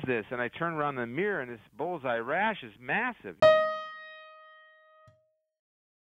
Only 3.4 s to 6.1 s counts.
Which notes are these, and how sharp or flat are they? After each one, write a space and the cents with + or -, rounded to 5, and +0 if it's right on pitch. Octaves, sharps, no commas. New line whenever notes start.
D#5 +10